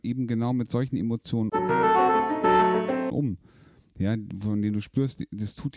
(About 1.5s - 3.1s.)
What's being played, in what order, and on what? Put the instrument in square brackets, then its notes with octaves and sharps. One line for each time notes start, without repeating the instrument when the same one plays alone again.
[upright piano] F#3 [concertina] A4
[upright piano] C2 [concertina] A#4
[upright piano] A3 [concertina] A4
[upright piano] C4 [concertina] F#4
[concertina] A4
[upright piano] A3
D#4
[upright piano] F#3 [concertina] A4
[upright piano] A3
A3
C4